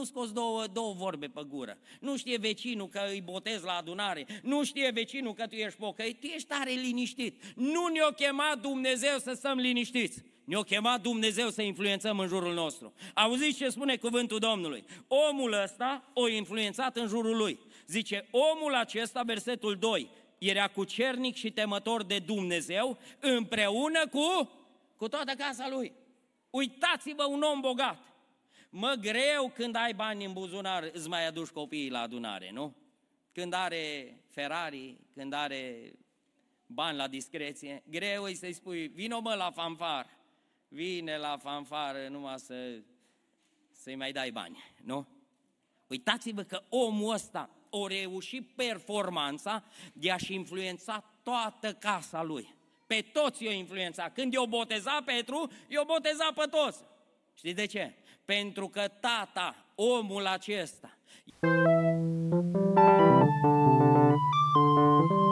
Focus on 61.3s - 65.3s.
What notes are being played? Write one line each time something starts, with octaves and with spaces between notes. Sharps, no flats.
E3 C5
E5
F3
G3
G3 A5
G3
E3 B5
C3
D3 A5
D3
C3
D3
D3
B5
D6
D3 C6
D3
E3
G3